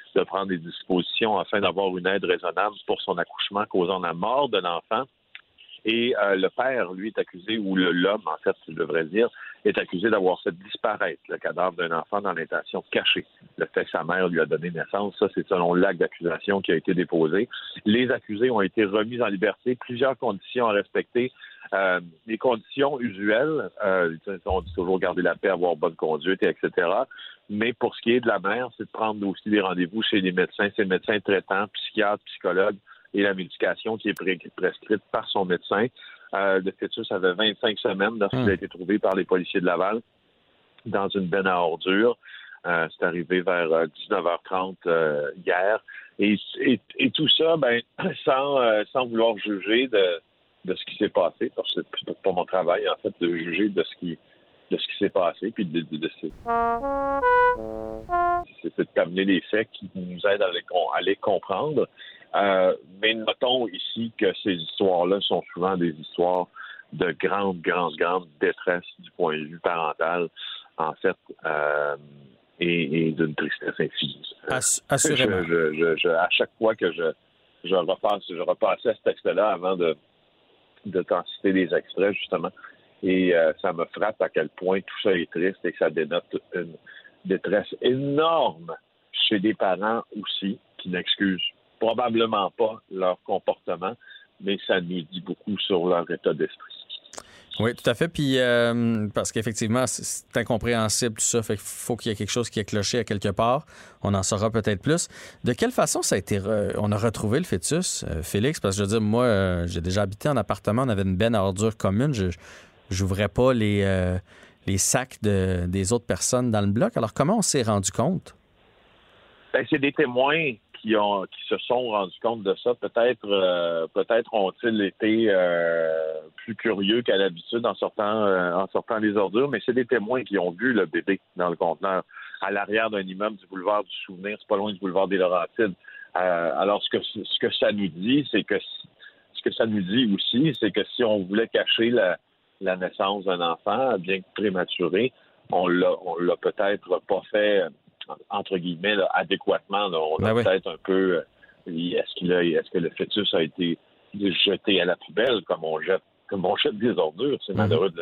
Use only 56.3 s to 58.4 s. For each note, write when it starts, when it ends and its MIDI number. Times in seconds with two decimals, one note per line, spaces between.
56.47 56.75 58
56.82 57.19 61
57.22 57.50 71
57.57 57.99 45
58.10 58.38 65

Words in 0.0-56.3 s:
de prendre des dispositions afin d'avoir une aide raisonnable pour son accouchement causant la mort de l'enfant. Et euh, le père, lui, est accusé, ou l'homme, en fait, je devrais dire, est accusé d'avoir fait disparaître le cadavre d'un enfant dans l'intention cachée. Le fait que sa mère lui a donné naissance, ça, c'est selon l'acte d'accusation qui a été déposé. Les accusés ont été remis en liberté, plusieurs conditions à respecter. Euh, les conditions usuelles, euh, on dit toujours garder la paix, avoir bonne conduite, etc. Mais pour ce qui est de la mère, c'est de prendre aussi des rendez-vous chez les médecins, c'est le médecin traitant, psychiatre, psychologue, et la médication qui est prescrite par son médecin. Euh, le fœtus avait 25 semaines lorsqu'il mmh. a été trouvé par les policiers de Laval dans une benne à ordures. Euh, c'est arrivé vers 19h30 euh, hier. Et, et, et, tout ça, ben, sans, euh, sans vouloir juger de, de ce qui s'est passé, parce que c'est pas mon travail, en fait, de juger de ce qui de ce qui s'est passé, puis de, de, de,